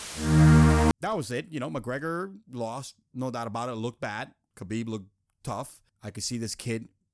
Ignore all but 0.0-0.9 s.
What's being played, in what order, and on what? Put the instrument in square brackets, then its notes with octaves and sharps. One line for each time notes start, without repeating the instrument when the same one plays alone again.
[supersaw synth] D#2 D#3 A#3